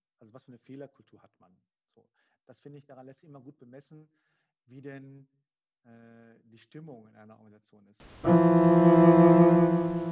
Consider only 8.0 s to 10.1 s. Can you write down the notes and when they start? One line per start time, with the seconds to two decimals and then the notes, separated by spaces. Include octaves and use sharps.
8.24 E3 F3